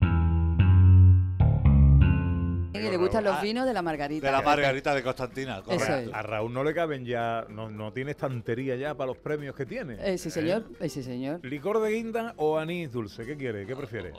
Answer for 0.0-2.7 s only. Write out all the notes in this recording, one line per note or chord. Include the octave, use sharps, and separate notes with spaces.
E2
F#2
D1
C#2
F2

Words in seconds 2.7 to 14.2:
amigo Y le gustan Raúl. los vinos de la Margarita. De la Margarita de Constantina, correcto. es. A Raúl no le caben ya, no, no tiene estantería ya para los premios que tiene. Eh, sí, señor. Eh, sí, señor. ¿Licor de guinda o anís dulce? ¿Qué quiere? ¿Qué prefiere?